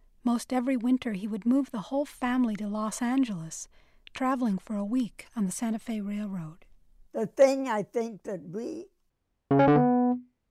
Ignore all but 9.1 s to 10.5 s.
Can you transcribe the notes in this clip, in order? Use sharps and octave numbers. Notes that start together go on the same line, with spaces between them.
C#3
C#4
D3
B3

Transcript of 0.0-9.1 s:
Most every winter he would move the whole family to Los Angeles, traveling for a week on the Santa Fe Railroad. The thing I think that we